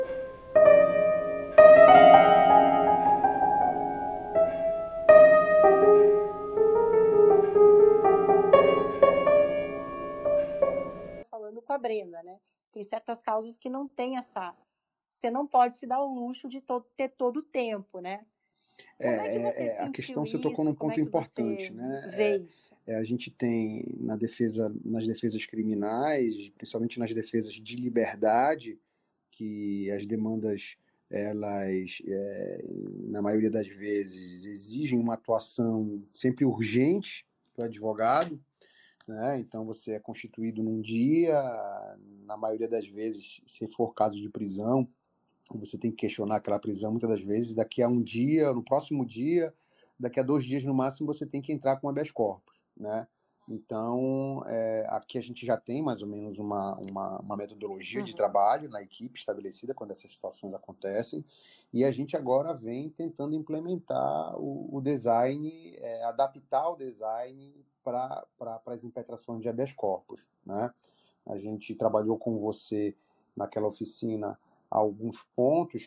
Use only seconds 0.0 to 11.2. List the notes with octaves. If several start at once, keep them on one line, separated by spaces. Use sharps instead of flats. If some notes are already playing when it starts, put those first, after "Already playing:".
Already playing: C5
D#5
D5
D#5
E5
F#5
F5
G5
G#5
G#5
G#5
G5
G5
F#5
E5
D#5
G4
G#4
A4
A#4
A4
G#4
G4
G#4
A4
G4
G4
C#5
C#5
D5
D5
C#5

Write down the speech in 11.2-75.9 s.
falando com a Brenda, né? Tem certas causas que não tem essa, você não pode se dar o luxo de ter todo o tempo, né? É, é, é, é a questão você tocou num ponto é importante, né? É, a gente tem na defesa, nas defesas criminais, principalmente nas defesas de liberdade, que as demandas elas, na maioria das vezes, exigem uma atuação sempre urgente do advogado, né? Então você é constituído num dia, na maioria das vezes, se for caso de prisão, você tem que questionar aquela prisão muitas das vezes. Daqui a um dia, no próximo dia, daqui a dois dias no máximo, você tem que entrar com habeas corpus, né? Então, é, aqui a gente já tem mais ou menos uma, uma, uma metodologia uhum. de trabalho na equipe estabelecida quando essas situações acontecem, e a gente agora vem tentando implementar o, o design, é, adaptar o design para pra, as impetrações de habeas corpus. Né? A gente trabalhou com você naquela oficina alguns pontos